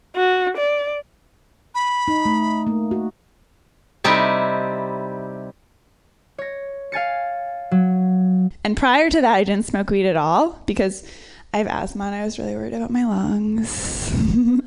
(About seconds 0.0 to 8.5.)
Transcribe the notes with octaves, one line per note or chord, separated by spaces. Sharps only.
F#4
D5
B5
D#4
A3
A3 A#3
F#4
C3 G3 C4 D#4 E4
C#5 A#6
F5 G#5 A6 C#7
F#3